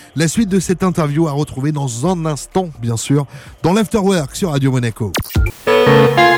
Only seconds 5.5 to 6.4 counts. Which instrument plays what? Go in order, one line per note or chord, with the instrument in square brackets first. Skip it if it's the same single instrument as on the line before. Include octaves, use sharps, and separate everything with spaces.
[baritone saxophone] B3 [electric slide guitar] A4 C#5
[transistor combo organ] C#3 A3 [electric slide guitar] A#4
[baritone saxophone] F4 [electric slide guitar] F5 [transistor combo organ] G#5 C6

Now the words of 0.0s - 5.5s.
La suite de cette interview à retrouver dans un instant, bien sûr, dans l'Afterwork sur Radio Monaco.